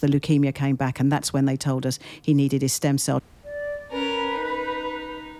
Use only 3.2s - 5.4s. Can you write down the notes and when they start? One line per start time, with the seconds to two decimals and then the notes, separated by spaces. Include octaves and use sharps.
3.44 D5
3.91 C#4 A#4 B4
4.32 D#4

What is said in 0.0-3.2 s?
The leukemia came back, and that's when they told us he needed his stem cell